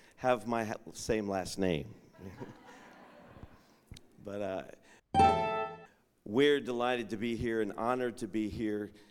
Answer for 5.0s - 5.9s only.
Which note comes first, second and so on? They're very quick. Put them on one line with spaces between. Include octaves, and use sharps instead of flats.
G5 A4 E5 A5